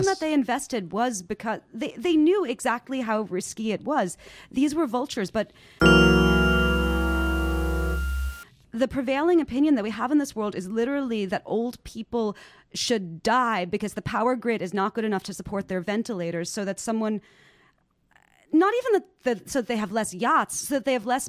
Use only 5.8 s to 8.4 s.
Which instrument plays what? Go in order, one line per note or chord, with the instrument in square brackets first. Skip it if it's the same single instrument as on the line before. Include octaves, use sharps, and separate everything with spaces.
[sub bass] C2 [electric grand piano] E3 F#3 A#3 [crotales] F6 F7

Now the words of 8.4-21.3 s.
the prevailing opinion that we have in this world is literally that old people should die because the power grid is not good enough to support their ventilators so that someone not even that, that so that they have less yachts, so that they have less